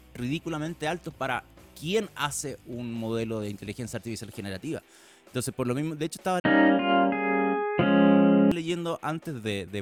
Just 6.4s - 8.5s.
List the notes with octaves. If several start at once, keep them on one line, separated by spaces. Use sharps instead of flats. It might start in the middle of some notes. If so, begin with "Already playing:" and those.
G3 A#3 C#4 D#4
F4
G#4
F3 G#3 C#4